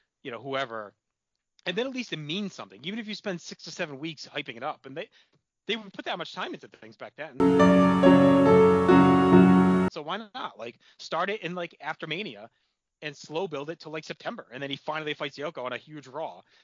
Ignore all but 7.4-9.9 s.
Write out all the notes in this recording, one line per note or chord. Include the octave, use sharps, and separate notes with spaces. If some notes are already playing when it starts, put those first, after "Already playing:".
Already playing: F#2 C#3 F#3 A4
F#2 D5
C#3 F#3 C#5
F#2 A4
C#3 F#3 F#4
F#2 F#4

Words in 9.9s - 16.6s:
So why not? Like start it in like after Mania and slow build it till like September. And then he finally fights Yoko on a huge Raw.